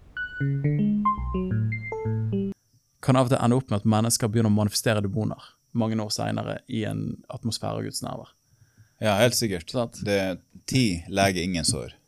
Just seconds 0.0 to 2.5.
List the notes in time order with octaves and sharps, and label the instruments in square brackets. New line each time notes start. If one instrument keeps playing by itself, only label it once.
[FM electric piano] F#6
C#3
D3
G#3
C6
B1
F#3
A2
C7
A4
A2
G3